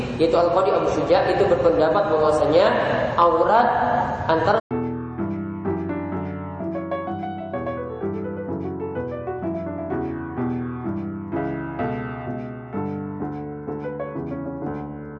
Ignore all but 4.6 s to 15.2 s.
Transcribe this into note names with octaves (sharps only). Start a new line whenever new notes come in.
E2 B2 A4
G2 E3
F#2 E3 G4
D4
F#2 D3
F#2 E3 E4
C#5
C#5
G2 E3 F#5
F#5
E5
E2 B2 C#5
C#5
B4
A4
G2 E3 G4
A4
B4
B4
F#2 C#3 E3 A4
F#4
A4
E2 B2 B4
D5
F#4
F#2 E3 E4
E4
D4
E4
E2 C#3 E3 F#4
E2 B2 G4
G2 E3
C#2 C#3 E3
C#2 B2 A4
C#2 B2
G2 D3 A4
D2 D3
D2 D3 A4
B4
C#5
E2 C#3 E3
C#4
C#4
D2 D3 D4